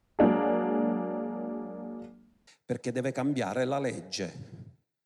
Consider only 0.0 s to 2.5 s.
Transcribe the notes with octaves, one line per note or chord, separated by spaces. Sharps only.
F#3 G#3 A#3 D4 G#4